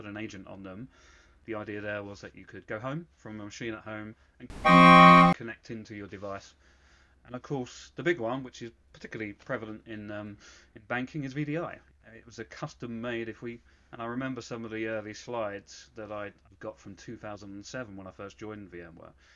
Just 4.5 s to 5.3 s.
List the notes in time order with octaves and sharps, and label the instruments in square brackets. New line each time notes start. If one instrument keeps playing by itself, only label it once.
[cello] F3 C4 [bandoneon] D#5 G5 C#6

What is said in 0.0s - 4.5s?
an agent on them. The idea there was that you could go home from a machine at home and